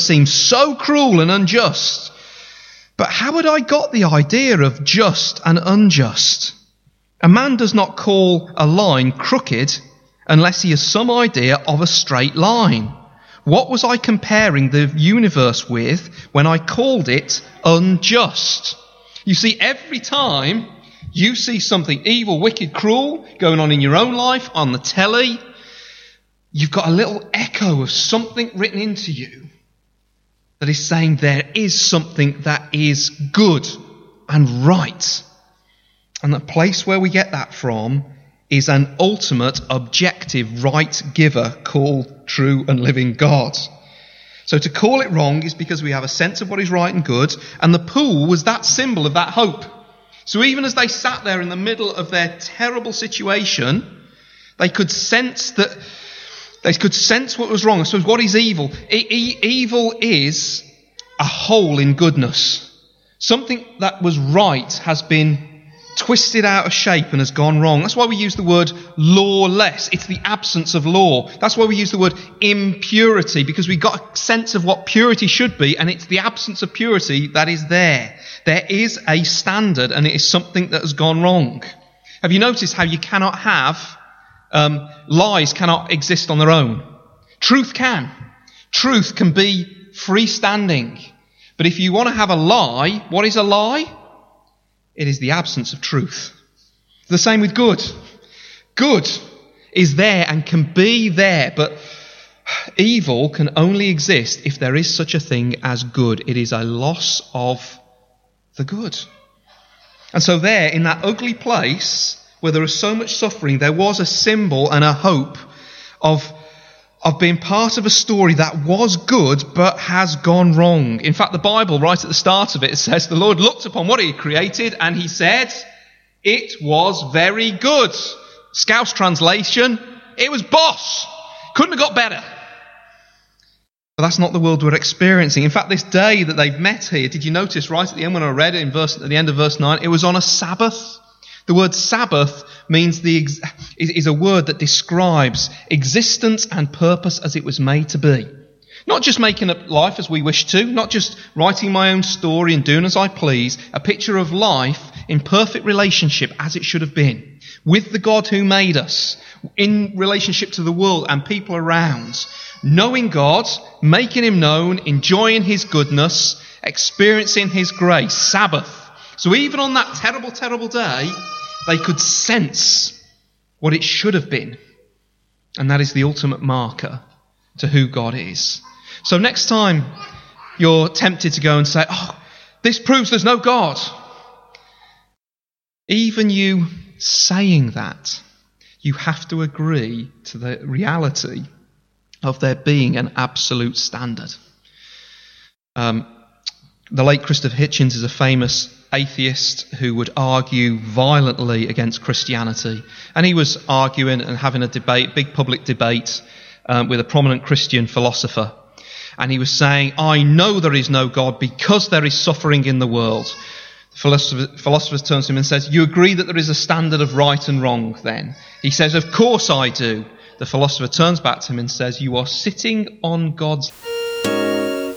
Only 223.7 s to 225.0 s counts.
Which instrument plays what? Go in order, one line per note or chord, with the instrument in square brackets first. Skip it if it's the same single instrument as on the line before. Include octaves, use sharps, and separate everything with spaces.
[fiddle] A#4 F6
[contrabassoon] G#2 [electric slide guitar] C#4 F#4 D#5 [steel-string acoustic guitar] C#5